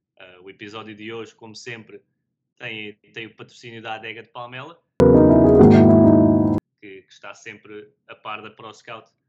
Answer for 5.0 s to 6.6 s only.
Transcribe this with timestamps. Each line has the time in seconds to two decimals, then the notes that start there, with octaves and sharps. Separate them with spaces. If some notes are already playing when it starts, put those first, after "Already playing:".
Already playing: E2 C#3 F#3 B3 A#4 B4
5.14 D#4
5.29 E4
5.44 G#4
5.54 G#4
5.59 G#2 D#3 A#3 F#4
5.74 E4
5.89 E4
6.04 D#4